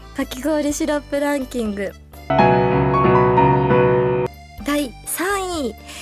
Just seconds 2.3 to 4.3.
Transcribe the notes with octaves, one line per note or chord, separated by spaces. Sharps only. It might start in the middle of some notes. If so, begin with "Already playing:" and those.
Already playing: C#2 E5 F#5
B2 F#3 G#5
C#2
C#6
B2 F#3
B5
C#2 A#5
B2 F#3 B4